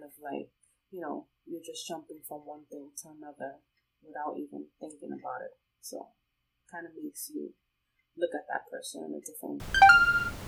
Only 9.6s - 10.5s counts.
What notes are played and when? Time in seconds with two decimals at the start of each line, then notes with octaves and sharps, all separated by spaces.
9.74 G6
9.82 G5
9.89 F6